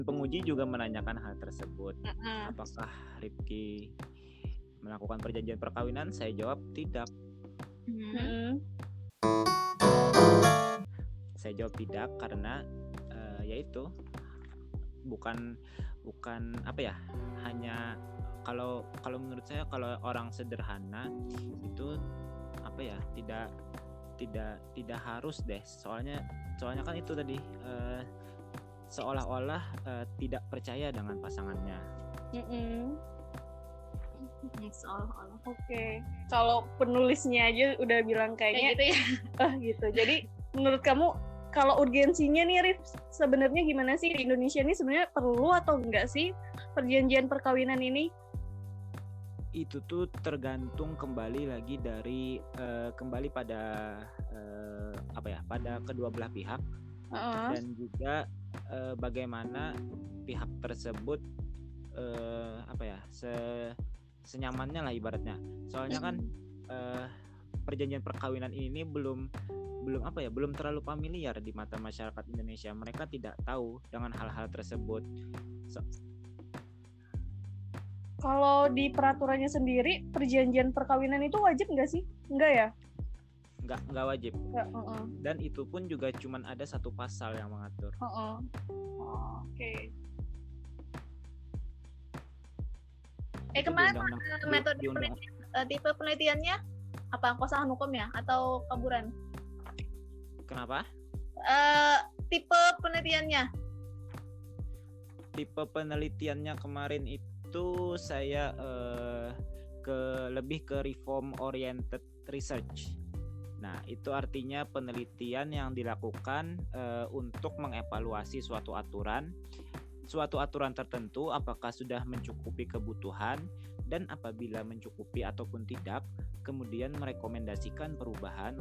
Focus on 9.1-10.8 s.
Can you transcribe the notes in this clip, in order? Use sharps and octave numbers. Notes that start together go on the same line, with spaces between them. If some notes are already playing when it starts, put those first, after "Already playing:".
A2
F#4
D2 B2 D3 F#3 A5
G#2 E3 F3 D4 D#4 G4
A3 D5 F5 G#5 A#5 D6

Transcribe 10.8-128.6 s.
Saya jawab tidak karena uh, yaitu bukan bukan apa ya hanya kalau kalau menurut saya kalau orang sederhana itu apa ya tidak tidak tidak harus deh soalnya soalnya kan itu tadi uh, seolah-olah uh, tidak percaya dengan pasangannya. Mm -mm. Seolah-olah. Oke. Okay. Kalau penulisnya aja udah bilang kayaknya Kayak gitu ya. uh, gitu. Jadi menurut kamu kalau urgensinya nih Rif sebenarnya gimana sih di Indonesia ini sebenarnya perlu atau enggak sih perjanjian perkawinan ini? Itu tuh tergantung kembali lagi dari uh, kembali pada uh, apa ya pada kedua belah pihak uh-huh. dan juga uh, bagaimana pihak tersebut uh, apa ya se senyamannya lah ibaratnya. Soalnya kan uh, perjanjian perkawinan ini belum belum apa ya belum terlalu familiar di mata masyarakat Indonesia. Mereka tidak tahu dengan hal-hal tersebut. So, kalau di peraturannya sendiri perjanjian perkawinan itu wajib nggak sih? Nggak ya? Nggak nggak wajib. Ya, heeh. dan itu pun juga cuman ada satu pasal yang mengatur. Heeh. Oh, Oke. Eh undang-undang- eh, di- metode penelitian, tipe penelitiannya apa? Kesalahan hukum ya? Atau kaburan? Kenapa? Eh tipe penelitiannya. Tipe penelitiannya kemarin itu saya eh, ke lebih ke reform oriented research. Nah, itu artinya penelitian yang dilakukan eh, untuk mengevaluasi suatu aturan, suatu aturan tertentu apakah sudah mencukupi kebutuhan dan apabila mencukupi ataupun tidak, kemudian merekomendasikan perubahan